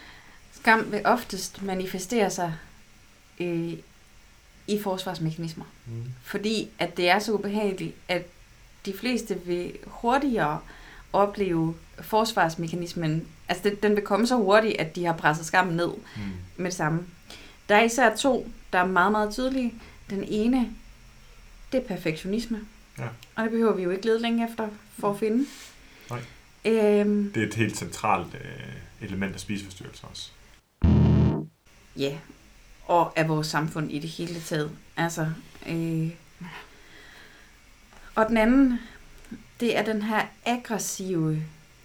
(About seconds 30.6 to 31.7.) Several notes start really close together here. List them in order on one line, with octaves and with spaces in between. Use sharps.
E2 G#3 B2 D#3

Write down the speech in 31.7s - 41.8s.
Ja, og af vores samfund i det hele taget. Altså, øh, og den anden, det er den her aggressive